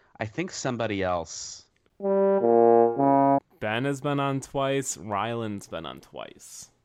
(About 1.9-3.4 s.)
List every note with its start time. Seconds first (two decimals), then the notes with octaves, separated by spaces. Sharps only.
2.03 G3
2.41 A#2
2.98 C#3